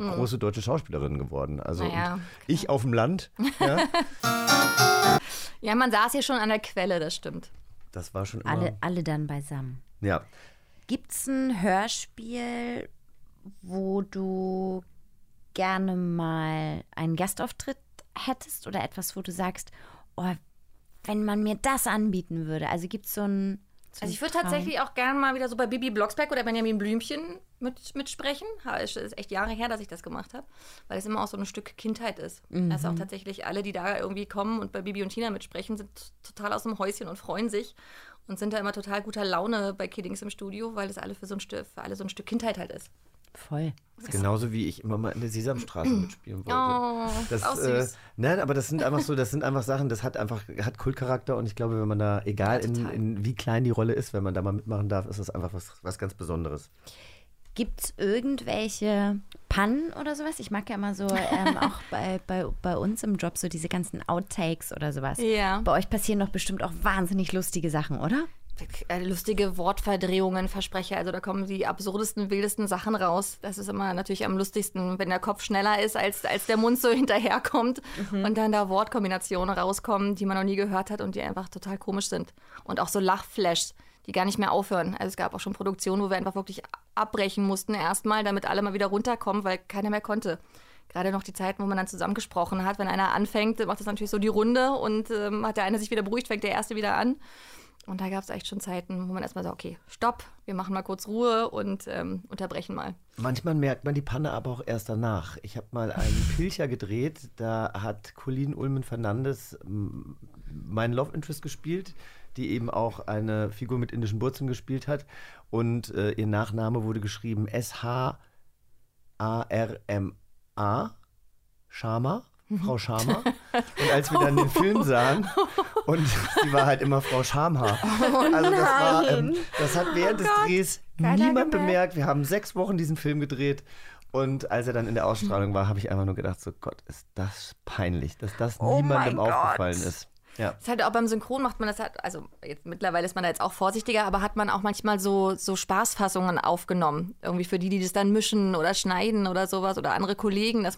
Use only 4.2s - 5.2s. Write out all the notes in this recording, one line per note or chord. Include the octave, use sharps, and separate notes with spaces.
A#3 E4
C#4 D4 F4 C#5 G5 A#5
A#4
F#4 G#4 C5 F5
A#2 D3 A3 G4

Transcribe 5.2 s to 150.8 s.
Ja, man saß hier schon an der Quelle, das stimmt. das war schon immer. Alle, alle dann beisammen. Ja. Gibt's ein Hörspiel, wo du gerne mal einen Gastauftritt hättest oder etwas, wo du sagst, oh, wenn man mir das anbieten würde? Also gibt's so ein so Also ich würde tatsächlich auch gerne mal wieder so bei Bibi Blocksberg oder Benjamin Blümchen mit, mitsprechen. Ha, Es ist echt Jahre her, dass ich das gemacht habe, weil es immer auch so ein Stück Kindheit ist. Mhm. Also auch tatsächlich alle, die da irgendwie kommen und bei Bibi und Tina mitsprechen, sind total aus dem Häuschen und freuen sich und sind da immer total guter Laune bei Kiddings im Studio, weil es alle für so ein Stück, für alle so ein Stück Kindheit halt ist. Voll. Genauso wie ich immer mal in der Sesamstraße mitspielen wollte. Oh, das, auch äh, süß. nein, aber das sind einfach so, das sind einfach Sachen, das hat einfach, hat Kultcharakter und ich glaube, wenn man da, egal in, in wie klein die Rolle ist, wenn man da mal mitmachen darf, ist das einfach was, was ganz Besonderes. Gibt's irgendwelche Pannen oder sowas? Ich mag ja immer so ähm, auch bei, bei, bei uns im Job so diese ganzen Outtakes oder sowas. Ja. Bei euch passieren doch bestimmt auch wahnsinnig lustige Sachen, oder? Äh, lustige Wortverdrehungen, Versprecher. Also da kommen die absurdesten, wildesten Sachen raus. Das ist immer natürlich am lustigsten, wenn der Kopf schneller ist, als, als der Mund so hinterherkommt und dann da Wortkombinationen rauskommen, die man noch nie gehört hat und die einfach total komisch sind. Und auch so Lachflashs, die gar nicht mehr aufhören. Also es gab auch schon Produktionen, wo wir einfach wirklich abbrechen mussten erstmal, damit alle mal wieder runterkommen, weil keiner mehr konnte. Gerade noch die Zeiten, wo man dann zusammengesprochen hat, wenn einer anfängt, macht das natürlich so die Runde und ähm, hat der eine sich wieder beruhigt, fängt der erste wieder an. Und da gab es echt schon Zeiten, wo man erstmal sagt, okay, stopp, wir machen mal kurz Ruhe und ähm, unterbrechen mal. Manchmal merkt man die Panne aber auch erst danach. Ich habe mal einen Pilcher gedreht, da hat Colleen Ulmen Fernandes meinen Love Interest gespielt, die eben auch eine Figur mit indischen Wurzeln gespielt hat. Und äh, ihr Nachname wurde geschrieben S-H-A-R-M-A, Sharma, Frau Sharma. Und als wir dann den Film sahen, und sie war halt immer Frau Schamhaar. Oh also das war, ähm, das hat während Oh des Gott. Drehs Keiner niemand gemerkt. bemerkt. Wir haben sechs Wochen diesen Film gedreht. Und als er dann in der Ausstrahlung war, habe ich einfach nur gedacht, so Gott, ist das peinlich, dass das Oh niemandem Gott. aufgefallen ist. Ja. Das ist halt auch beim Synchron macht man das halt, also jetzt mittlerweile ist man da jetzt auch vorsichtiger, aber hat man auch manchmal so, so Spaßfassungen aufgenommen. Irgendwie für die, die das dann mischen oder schneiden oder sowas oder andere Kollegen, dass